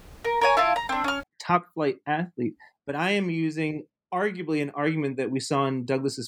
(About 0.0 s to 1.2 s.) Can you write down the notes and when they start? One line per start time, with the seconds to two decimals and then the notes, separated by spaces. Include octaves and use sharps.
0.24 A#4
0.41 A#4 C#5 G#5
0.57 E4 F4 F5 A5
0.76 A#5
0.89 C4 D4
1.04 C#4 F6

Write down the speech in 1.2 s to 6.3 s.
top flight athlete, but I am using." Arguably, an argument that we saw in Douglass's